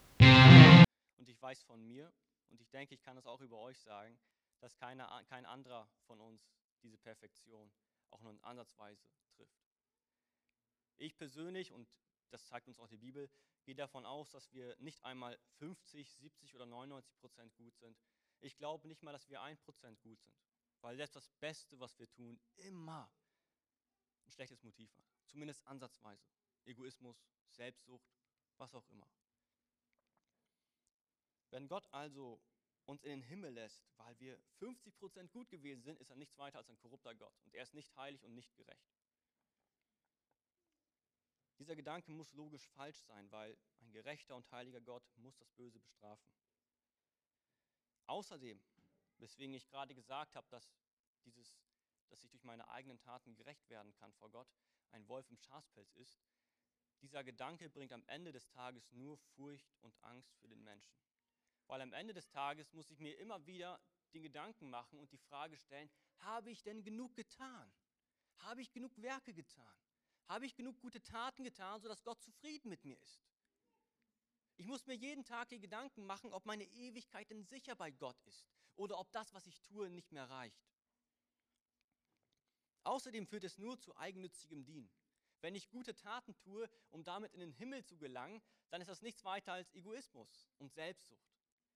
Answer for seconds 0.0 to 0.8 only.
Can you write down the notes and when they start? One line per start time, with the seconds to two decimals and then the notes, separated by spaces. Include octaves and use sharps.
0.21 C3
0.49 F3
0.57 D#3
0.65 F3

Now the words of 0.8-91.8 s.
Und ich weiß von mir, und ich denke, ich kann das auch über euch sagen, dass keine, kein anderer von uns diese Perfektion auch nur ansatzweise trifft. Ich persönlich, und das zeigt uns auch die Bibel, gehe davon aus, dass wir nicht einmal 50, 70 oder 99 Prozent gut sind. Ich glaube nicht mal, dass wir 1 Prozent gut sind, weil selbst das Beste, was wir tun, immer ein schlechtes Motiv hat. Zumindest ansatzweise. Egoismus, Selbstsucht, was auch immer. Wenn Gott also uns in den Himmel lässt, weil wir 50 Prozent gut gewesen sind, ist er nichts weiter als ein korrupter Gott. Und er ist nicht heilig und nicht gerecht. Dieser Gedanke muss logisch falsch sein, weil ein gerechter und heiliger Gott muss das Böse bestrafen. Außerdem, weswegen ich gerade gesagt habe, dass, dieses, dass ich durch meine eigenen Taten gerecht werden kann vor Gott, ein Wolf im Schafspelz ist, dieser Gedanke bringt am Ende des Tages nur Furcht und Angst für den Menschen. Weil am Ende des Tages muss ich mir immer wieder den Gedanken machen und die Frage stellen, habe ich denn genug getan? Habe ich genug Werke getan? Habe ich genug gute Taten getan, sodass Gott zufrieden mit mir ist? Ich muss mir jeden Tag die Gedanken machen, ob meine Ewigkeit denn sicher bei Gott ist oder ob das, was ich tue, nicht mehr reicht. Außerdem führt es nur zu eigennützigem Dienen. Wenn ich gute Taten tue, um damit in den Himmel zu gelangen, dann ist das nichts weiter als Egoismus und Selbstsucht.